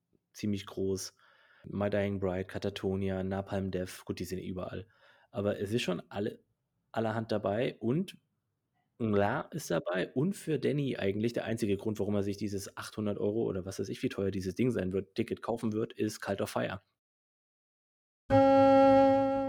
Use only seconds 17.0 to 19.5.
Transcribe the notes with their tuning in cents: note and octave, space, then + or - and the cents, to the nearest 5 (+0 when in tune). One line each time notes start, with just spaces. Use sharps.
C#4 -35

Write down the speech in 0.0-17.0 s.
ziemlich groß, My Dying Bride, Katatonia, Napalm Death, gut, die sind überall. Aber es ist schon alle, allerhand dabei und La ist dabei und für Danny eigentlich der einzige Grund, warum er sich dieses 800 Euro oder was weiß ich, wie teuer dieses Ding sein wird, Ticket kaufen wird, ist Cult of Fire.